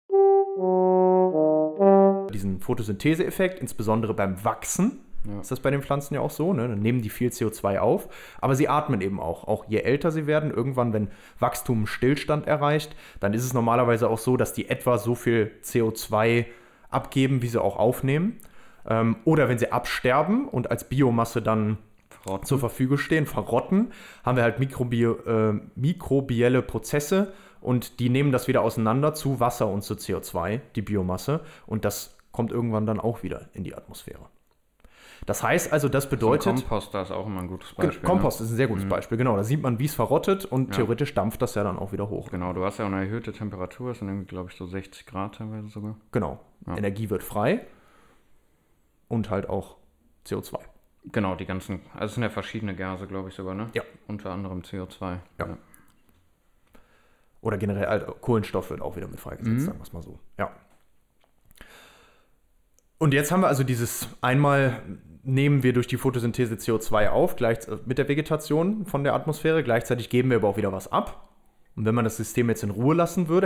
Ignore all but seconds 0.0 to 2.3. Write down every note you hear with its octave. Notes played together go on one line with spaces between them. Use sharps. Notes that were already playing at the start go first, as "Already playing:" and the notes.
G4
F#3
D#3
G3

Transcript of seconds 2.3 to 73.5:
diesen Photosyntheseeffekt, insbesondere beim Wachsen, Ja. ist das bei den Pflanzen ja auch so, ne? dann nehmen die viel CO2 auf, aber sie atmen eben auch. Auch je älter sie werden, irgendwann, wenn Wachstum einen Stillstand erreicht, dann ist es normalerweise auch so, dass die etwa so viel CO2 abgeben, wie sie auch aufnehmen. Ähm, oder wenn sie absterben und als Biomasse dann Verrotten. zur Verfügung stehen, verrotten, haben wir halt Mikrobi äh, mikrobielle Prozesse und die nehmen das wieder auseinander zu Wasser und zu CO2, die Biomasse, und das kommt irgendwann dann auch wieder in die Atmosphäre. Das heißt also, das bedeutet, Komposter ist auch immer ein gutes Beispiel. Kompost Ne? ist ein sehr gutes Beispiel, genau, da sieht man, wie es verrottet und Ja. theoretisch dampft das ja dann auch wieder hoch. Genau, du hast ja eine erhöhte Temperatur, es sind irgendwie, glaube ich, so 60 Grad teilweise sogar. Genau, Ja. Energie wird frei und halt auch CO2. Genau, die ganzen, also es sind ja verschiedene Gase, glaube ich sogar, ne? Ja. Unter anderem CO2. Ja. Oder generell halt Kohlenstoff wird auch wieder mit freigesetzt, sagen wir es mal so. Ja. Und jetzt haben wir also dieses einmal nehmen wir durch die Photosynthese CO2 auf, gleich äh, mit der Vegetation von der Atmosphäre, gleichzeitig geben wir aber auch wieder was ab. Und wenn man das System jetzt in Ruhe lassen würde,